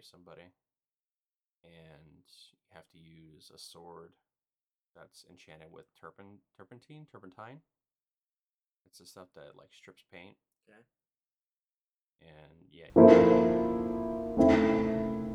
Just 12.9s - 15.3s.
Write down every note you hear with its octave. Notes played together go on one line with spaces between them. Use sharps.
F3 A#3 E4 A4 C5
A3 C4 E4